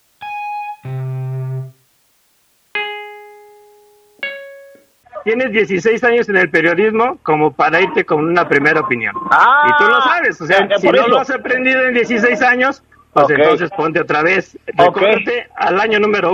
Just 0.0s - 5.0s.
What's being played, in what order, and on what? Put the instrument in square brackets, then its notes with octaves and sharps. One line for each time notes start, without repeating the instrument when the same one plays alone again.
[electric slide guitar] G#5
C3
[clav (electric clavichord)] G#4
C#5